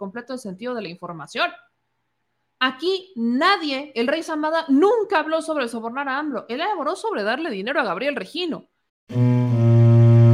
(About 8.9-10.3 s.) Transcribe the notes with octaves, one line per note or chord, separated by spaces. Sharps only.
B2
A#2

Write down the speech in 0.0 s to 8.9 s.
completo el sentido de la información. Aquí nadie, el rey Zamada, nunca habló sobre sobornar a AMLO. Él habló sobre darle dinero a Gabriel Regino.